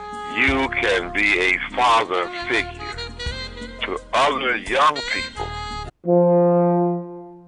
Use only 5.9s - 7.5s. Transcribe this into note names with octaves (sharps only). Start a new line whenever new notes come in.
F3